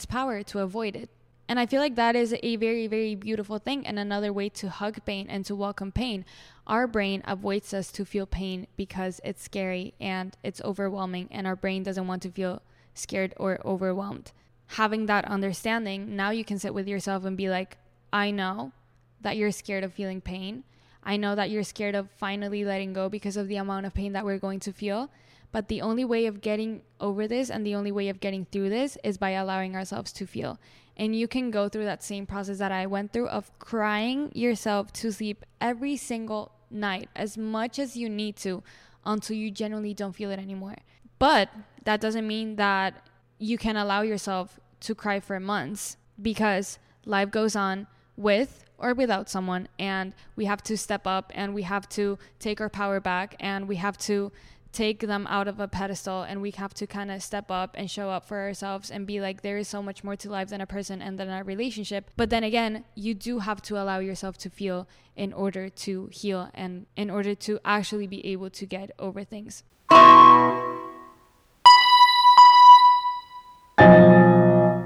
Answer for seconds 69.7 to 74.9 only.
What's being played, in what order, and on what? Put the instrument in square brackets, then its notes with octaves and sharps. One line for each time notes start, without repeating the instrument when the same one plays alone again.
[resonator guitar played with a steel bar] B2 E4 [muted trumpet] C6 [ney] C#6
[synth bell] B5
B5
[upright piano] B1 F3 D#5 G#5 A6